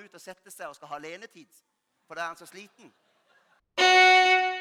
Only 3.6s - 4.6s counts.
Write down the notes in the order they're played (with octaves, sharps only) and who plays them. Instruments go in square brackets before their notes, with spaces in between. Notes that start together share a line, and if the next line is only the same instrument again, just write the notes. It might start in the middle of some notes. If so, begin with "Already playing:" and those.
[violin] F#4